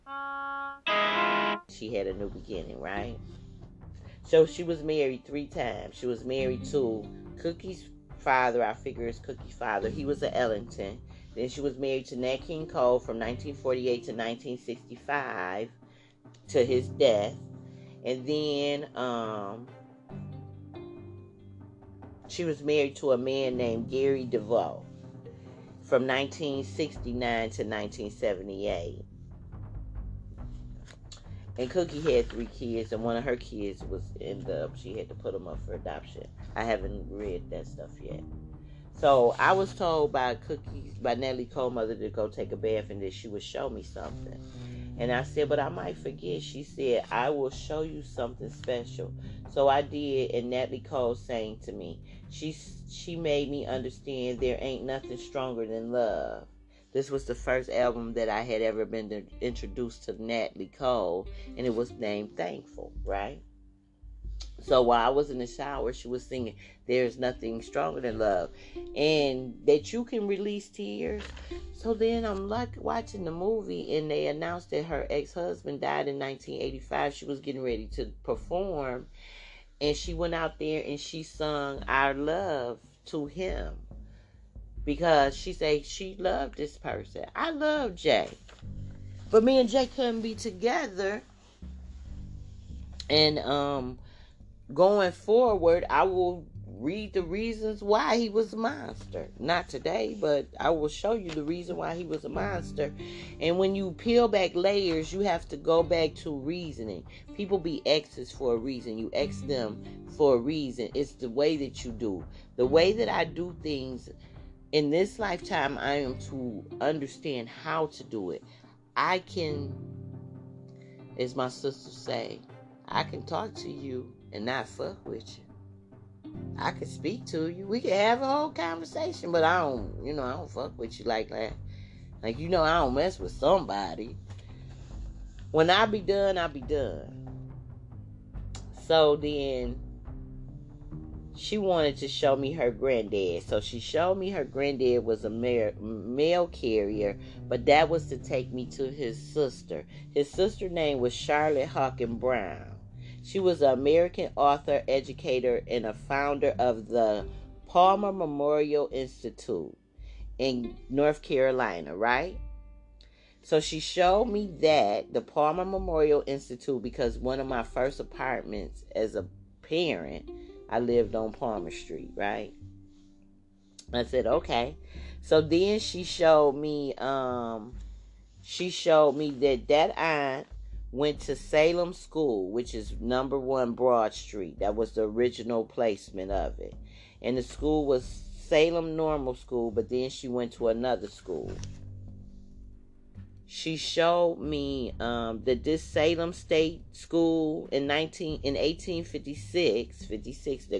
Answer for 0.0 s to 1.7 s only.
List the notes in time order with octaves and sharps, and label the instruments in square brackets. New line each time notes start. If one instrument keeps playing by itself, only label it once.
[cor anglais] C#4
[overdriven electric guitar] G#3 E4 [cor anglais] D#5
[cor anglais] F4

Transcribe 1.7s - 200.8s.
She had a new beginning, right? So she was married three times. She was married to Cookie's father, I figure is Cookie's father. He was a Ellington. Then she was married to Nat King Cole from 1948 to 1965 to his death. And then um, she was married to a man named Gary Devore from 1969 to 1978. And Cookie had three kids, and one of her kids was in the. She had to put them up for adoption. I haven't read that stuff yet. So I was told by Cookie, by Nellie Cole mother to go take a bath, and that she would show me something. And I said, but I might forget. She said, I will show you something special. So I did, and Natalie Cole sang to me. She she made me understand there ain't nothing stronger than love. This was the first album that I had ever been introduced to Natalie Cole, and it was named Thankful, right? So while I was in the shower, she was singing, There's Nothing Stronger Than Love, and that you can release tears. So then I'm like watching the movie, and they announced that her ex husband died in 1985. She was getting ready to perform, and she went out there and she sung Our Love to him because she said she loved this person. I love Jay. But me and Jay couldn't be together. And um going forward, I will read the reasons why he was a monster. Not today, but I will show you the reason why he was a monster. And when you peel back layers, you have to go back to reasoning. People be exes for a reason. You ex them for a reason. It's the way that you do. The way that I do things in this lifetime, I am to understand how to do it. I can, as my sisters say, I can talk to you and not fuck with you. I can speak to you. We can have a whole conversation, but I don't, you know, I don't fuck with you like that. Like, you know, I don't mess with somebody. When I be done, I be done. So then she wanted to show me her granddad. So she showed me her granddad was a mail carrier, but that was to take me to his sister. His sister name was Charlotte Hawkins Brown. She was an American author, educator, and a founder of the Palmer Memorial Institute in North Carolina, right? So she showed me that, the Palmer Memorial Institute, because one of my first apartments as a parent I lived on Palmer Street, right? I said, okay. So then she showed me, um, she showed me that that aunt went to Salem School, which is number one Broad Street. That was the original placement of it. And the school was Salem Normal School, but then she went to another school she showed me um, that this Salem State School in 19 in 1856, 56 they